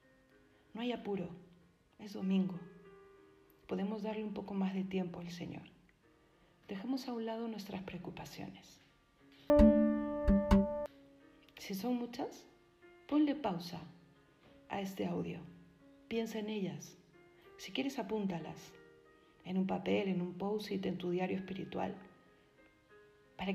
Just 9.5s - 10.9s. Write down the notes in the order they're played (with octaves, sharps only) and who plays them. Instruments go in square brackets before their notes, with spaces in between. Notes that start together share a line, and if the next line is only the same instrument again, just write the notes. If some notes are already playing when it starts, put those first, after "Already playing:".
Already playing: [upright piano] D4
[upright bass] A3
G3
G3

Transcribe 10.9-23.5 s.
Si son muchas, ponle pausa a este audio. Piensa en ellas. Si quieres, apúntalas en un papel, en un post-it, en tu diario espiritual, para